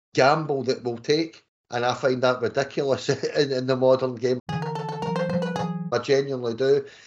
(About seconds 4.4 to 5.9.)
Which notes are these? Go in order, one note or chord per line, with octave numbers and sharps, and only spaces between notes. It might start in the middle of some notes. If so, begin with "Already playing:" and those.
D3 E3 G#4
A#4
A4
A4
E3 F#3 A#4
C5
F3 G3 C5
B4
E3 F#3 G#4